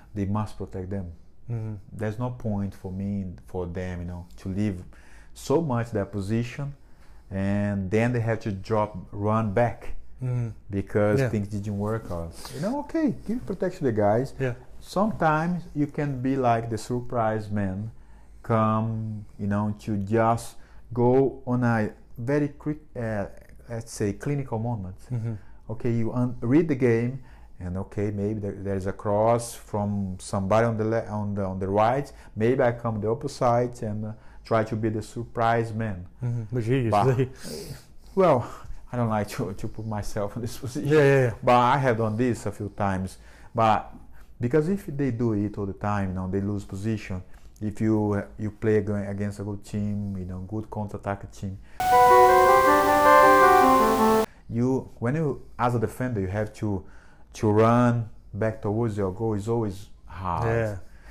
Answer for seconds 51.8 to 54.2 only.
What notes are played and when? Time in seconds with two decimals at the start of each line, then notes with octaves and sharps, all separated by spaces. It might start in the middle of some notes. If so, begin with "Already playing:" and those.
Already playing: F#5
51.92 B4
52.10 F#4
52.28 C5
52.47 G4
52.67 D4
52.85 D4
53.05 C5
53.23 G4
53.41 F#4
53.61 C4
53.79 A3
53.98 A3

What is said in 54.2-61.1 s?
you when you as a defender you have to to run back towards your goal is always hard. Yeah.